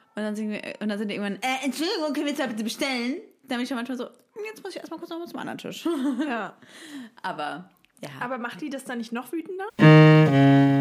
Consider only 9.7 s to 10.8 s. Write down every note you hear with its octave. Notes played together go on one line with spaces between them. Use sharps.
D#3
C#3